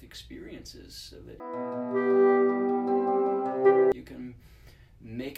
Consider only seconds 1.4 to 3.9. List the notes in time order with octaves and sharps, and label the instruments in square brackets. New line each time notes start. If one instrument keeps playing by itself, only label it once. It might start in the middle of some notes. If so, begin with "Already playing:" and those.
Already playing: [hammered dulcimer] B3 E4 F#4
B2
B2
[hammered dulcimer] B3 [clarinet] G4
[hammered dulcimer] G3
G3
G3
G3
C4
G3
G3
C3
[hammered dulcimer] E3 [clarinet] G4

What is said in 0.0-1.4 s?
experiences so that